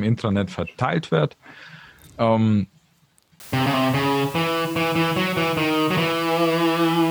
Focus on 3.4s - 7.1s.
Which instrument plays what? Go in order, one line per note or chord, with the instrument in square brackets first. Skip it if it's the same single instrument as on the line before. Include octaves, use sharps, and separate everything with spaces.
[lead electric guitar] C3
C#3
C3
C#3
E3
E3
E3
F#3
E3
D#3
F#3
E3